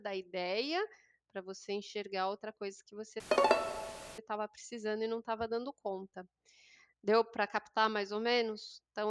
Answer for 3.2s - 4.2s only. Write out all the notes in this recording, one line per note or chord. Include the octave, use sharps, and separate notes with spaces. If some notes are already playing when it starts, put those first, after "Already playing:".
D#5
C#5
A5
E5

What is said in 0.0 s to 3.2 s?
da ideia para você enxergar outra coisa que você